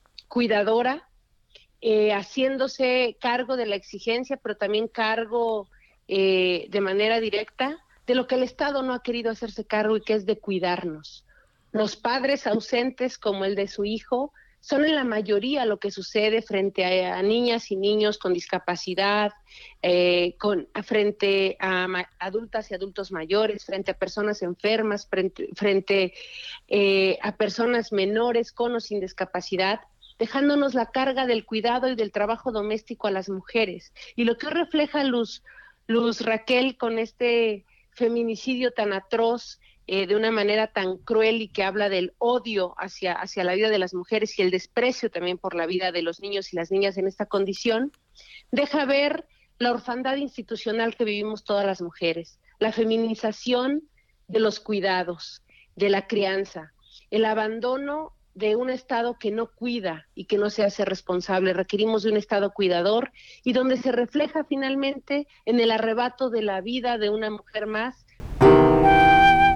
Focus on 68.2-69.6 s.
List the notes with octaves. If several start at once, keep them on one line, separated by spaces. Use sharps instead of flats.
C3 D#3 E3 B3 G4
G5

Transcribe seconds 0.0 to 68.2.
cuidadora, eh, haciéndose cargo de la exigencia, pero también cargo eh, de manera directa de lo que el Estado no ha querido hacerse cargo y que es de cuidarnos. Los padres ausentes como el de su hijo son en la mayoría lo que sucede frente a, niñas y niños con discapacidad, eh, con, frente a adultas y adultos mayores, frente a personas enfermas, frente, eh, a personas menores con o sin discapacidad dejándonos la carga del cuidado y del trabajo doméstico a las mujeres. Y lo que refleja Luz, Luz Raquel con este feminicidio tan atroz eh, de una manera tan cruel y que habla del odio hacia, hacia la vida de las mujeres y el desprecio también por la vida de los niños y las niñas en esta condición, deja ver la orfandad institucional que vivimos todas las mujeres, la feminización de los cuidados, de la crianza, el abandono de un Estado que no cuida y que no se hace responsable. Requerimos de un Estado cuidador y donde se refleja finalmente en el arrebato de la vida de una mujer más